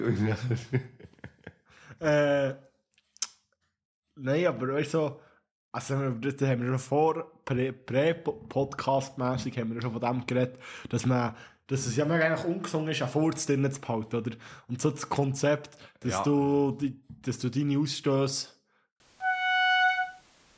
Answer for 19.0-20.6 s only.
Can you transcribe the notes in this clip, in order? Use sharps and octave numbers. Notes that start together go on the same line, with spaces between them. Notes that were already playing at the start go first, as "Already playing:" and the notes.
F#5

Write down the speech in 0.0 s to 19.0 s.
und dann- Äh, nein, aber weißt du, so, also das haben wir schon vor, prä- prä-podcast-mässig haben wir schon von dem geredet, dass man, dass es ja mega eigentlich ungesungen ist, einen Furz drinnen zu behalten, oder? Und so das Konzept, dass Ja. du, die, dass du deine Ausstöße